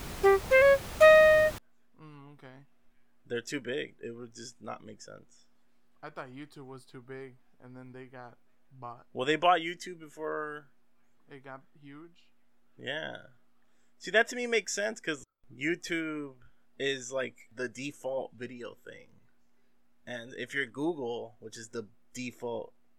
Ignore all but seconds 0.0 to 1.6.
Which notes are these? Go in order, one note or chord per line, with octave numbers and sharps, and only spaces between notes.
G4
C5
C#5
D#5